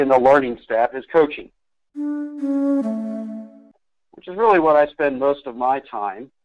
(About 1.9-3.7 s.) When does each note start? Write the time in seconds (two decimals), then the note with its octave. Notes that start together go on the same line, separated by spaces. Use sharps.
1.96 D4
2.39 C#4
2.83 A3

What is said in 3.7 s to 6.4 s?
which is really what I spend most of my time